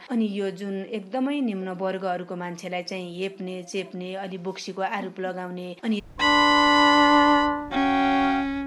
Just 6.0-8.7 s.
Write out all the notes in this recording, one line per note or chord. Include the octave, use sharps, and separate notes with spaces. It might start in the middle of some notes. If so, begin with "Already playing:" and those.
D4 B4 B5 C6
F#3 C#4 F5 G5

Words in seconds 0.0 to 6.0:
अनि यो जुन एकदमै निम्न वर्गहरूको मान्छेलाई चाहिँ हेप्ने चेप्ने अलि बोक्सीको आरोप लगाउने अनि